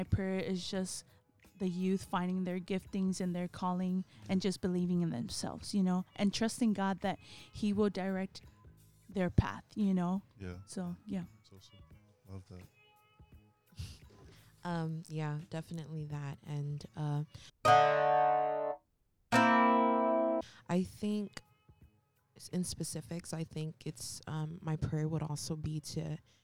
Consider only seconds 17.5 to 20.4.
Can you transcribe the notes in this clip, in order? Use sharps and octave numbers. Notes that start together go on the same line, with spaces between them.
D3 A3 D#4
A#3 C4 E4